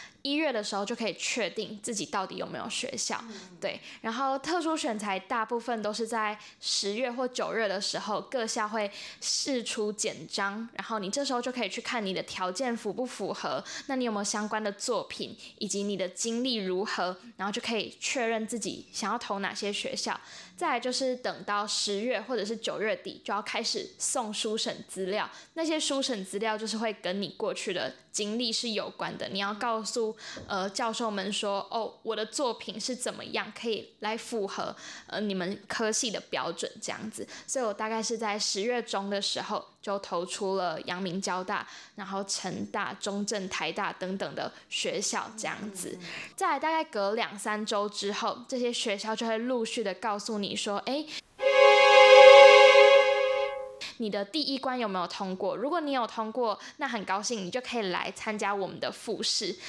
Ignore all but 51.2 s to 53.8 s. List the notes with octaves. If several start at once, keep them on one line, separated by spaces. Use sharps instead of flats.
G#4 C5 C#5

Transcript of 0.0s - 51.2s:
一月的时候就可以确定自己到底有没有学校，对。然后特殊选材大部分都是在十月或九月的时候，各校会试出简章，然后你这时候就可以去看你的条件符不符合，那你有没有相关的作品，以及你的经历如何，然后就可以确认自己想要投哪些学校。再来就是等到十月或者是九月底就要开始送书审资料，那些书审资料就是会跟你过去的经历是有关的，你要告诉。呃，教授们说，哦，我的作品是怎么样，可以来符合呃你们科系的标准这样子，所以我大概是在十月中的时候。就投出了阳明交大，然后成大、中正、台大等等的学校这样子。在大概隔两三周之后，这些学校就会陆续的告诉你说，哎，